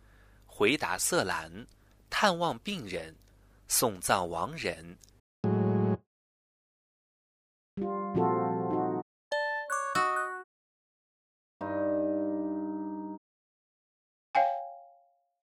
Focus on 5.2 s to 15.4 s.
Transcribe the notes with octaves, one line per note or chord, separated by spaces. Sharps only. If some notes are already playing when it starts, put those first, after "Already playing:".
A2 F#3 G#3
G3 F4
A#2 F3 C4 F4 F#4 A4
D#4 F#4
D5 A5
C#5 D6 F#6
F#4 D#5 E6
F#6
G2 D#4
C#5 F5 G5 G#5